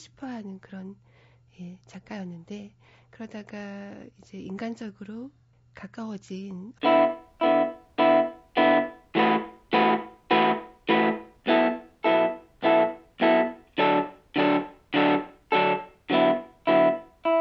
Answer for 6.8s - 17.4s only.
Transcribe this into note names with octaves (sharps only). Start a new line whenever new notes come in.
D3 B3 E4
D3 B3 E4
D3 B3 E4
D3 B3 E4
E3 A3 F#4 B4
E3 A3 F#4 B4
E3 A3 F#4 B4
E3 A3 F#4 B4
B1 B2 B3 E4 A4
B1 B2 B3 E4 A4
B1 B2 B3 E4 A4
B1 B2 B3 E4 A4
D3 F#3 D4 A4
D3 F#3 D4 A4
D3 F#3 D4 A4
D3 F#3 D4 A4
D3 F#3 B3 E4
D3 F#3 B3 E4
E4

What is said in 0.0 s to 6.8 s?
싶어 하는 그런 예, 작가였는데 그러다가 이제 인간적으로 가까워진